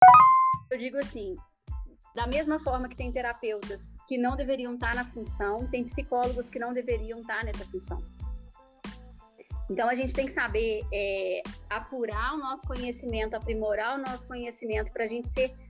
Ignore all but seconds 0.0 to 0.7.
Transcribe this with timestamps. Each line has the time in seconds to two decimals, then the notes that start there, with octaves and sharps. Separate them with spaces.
0.02 F#5
0.08 B5
0.14 D#6
0.20 C6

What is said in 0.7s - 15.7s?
eu digo assim: da mesma forma que tem terapeutas que não deveriam estar na função, tem psicólogos que não deveriam estar nessa função. Então a gente tem que saber é, apurar o nosso conhecimento, aprimorar o nosso conhecimento para a gente ser